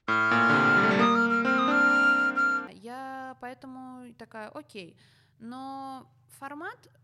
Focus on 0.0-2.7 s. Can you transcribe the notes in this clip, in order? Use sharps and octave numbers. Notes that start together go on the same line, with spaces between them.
A2 F6
A#2
D3
C3
G3
A3
G3
A#3 D#6
F6
F6
C4 F6
D#6
D4 F6
F6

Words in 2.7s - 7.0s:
Я поэтому такая, окей. Но формат,